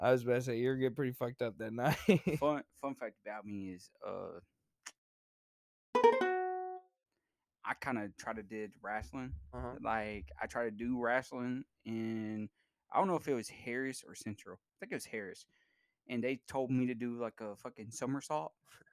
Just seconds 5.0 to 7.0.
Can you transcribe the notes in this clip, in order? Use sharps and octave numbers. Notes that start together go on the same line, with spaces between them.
B4
A#4
C5
F#4